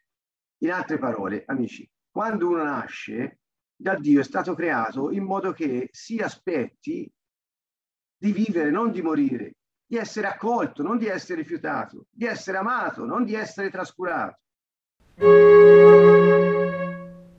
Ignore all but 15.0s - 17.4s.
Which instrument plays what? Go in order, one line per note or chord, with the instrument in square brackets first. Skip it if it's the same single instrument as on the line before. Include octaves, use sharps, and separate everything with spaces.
[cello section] F3 C#5 [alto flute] G#4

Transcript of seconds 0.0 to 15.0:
In altre parole, amici, quando uno nasce, da Dio è stato creato in modo che si aspetti di vivere, non di morire, di essere accolto, non di essere rifiutato, di essere amato, non di essere trascurato.